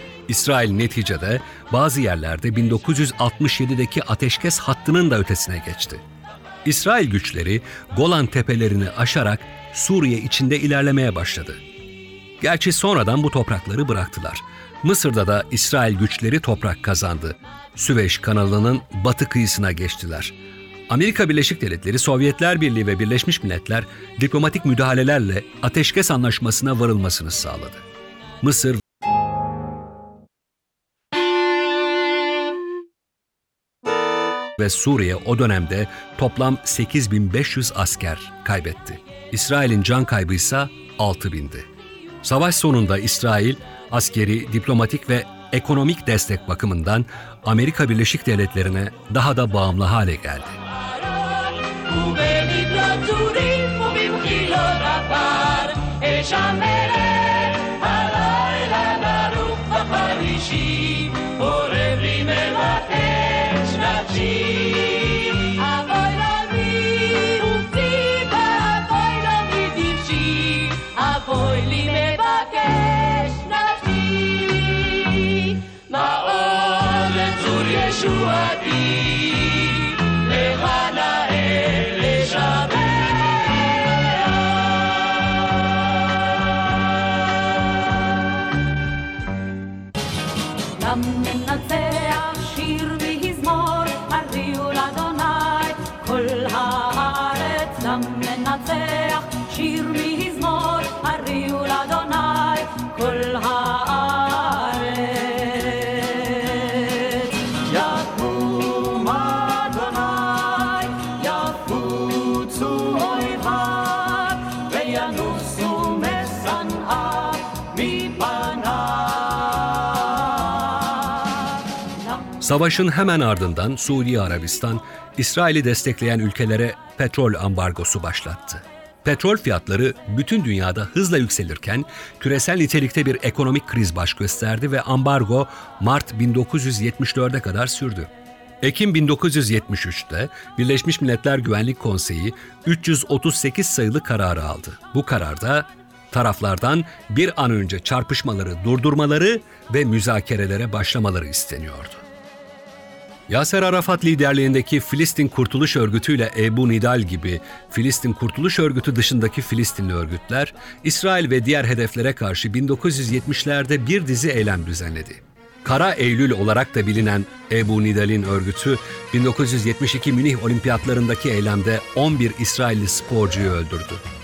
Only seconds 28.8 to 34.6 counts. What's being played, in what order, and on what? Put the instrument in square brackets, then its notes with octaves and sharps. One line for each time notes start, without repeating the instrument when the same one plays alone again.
[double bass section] D#2 G#2 [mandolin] G#4 G#5 A5
[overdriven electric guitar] D4 [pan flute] F4
[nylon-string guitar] E3 A#4 [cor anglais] B3 [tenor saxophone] A4 [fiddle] D5 A#5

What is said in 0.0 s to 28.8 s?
İsrail neticede bazı yerlerde 1967'deki ateşkes hattının da ötesine geçti. İsrail güçleri Golan tepelerini aşarak Suriye içinde ilerlemeye başladı. Gerçi sonradan bu toprakları bıraktılar. Mısır'da da İsrail güçleri toprak kazandı. Süveyş kanalının batı kıyısına geçtiler. Amerika Birleşik Devletleri, Sovyetler Birliği ve Birleşmiş Milletler diplomatik müdahalelerle ateşkes anlaşmasına varılmasını sağladı. Mısır